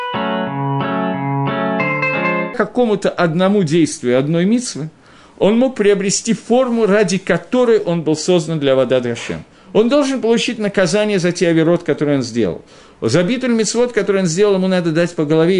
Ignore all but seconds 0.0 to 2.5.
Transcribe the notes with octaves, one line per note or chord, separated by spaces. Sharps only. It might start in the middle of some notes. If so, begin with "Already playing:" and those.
Already playing: B4
F#3 A3 C#4
C#3
F#3 A3 C#4
C#3
F#3 A3 C#4
D3 C5
C5
F3 G#3 C#4
C5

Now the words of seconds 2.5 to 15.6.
какому-то одному действию одной мицвы, он мог приобрести форму, ради которой он был создан для вода Драшем. Он должен получить наказание за те аверот, которые он сделал. За битуль мицвод, который он сделал, ему надо дать по голове,